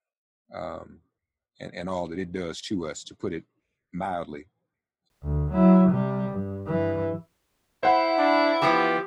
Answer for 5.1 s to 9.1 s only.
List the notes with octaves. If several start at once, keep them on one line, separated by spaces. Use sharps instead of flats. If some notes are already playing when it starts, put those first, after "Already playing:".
D2
F#3 E4
C3 G3
G2
G2 E3
E4 C5 F#5 B5
D4
E3 F3 B3 G4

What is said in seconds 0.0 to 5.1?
um, and, and all that it does to us, to put it mildly.